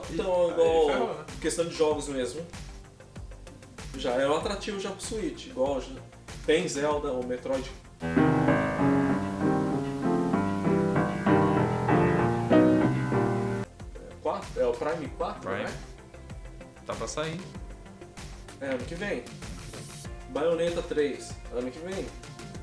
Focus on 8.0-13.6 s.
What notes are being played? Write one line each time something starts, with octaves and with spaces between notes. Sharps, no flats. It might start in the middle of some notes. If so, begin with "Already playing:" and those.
Already playing: E2
C3 D#3
G#1
F#2 C#3
G2
D#3 G3 C4
C#3
F3 A3 C4
G2
E3 G3
G1
G2 D#3 G3
E1
D#2 D3 F3
A#2
F#3 B3 D#4
C2
A#2 G3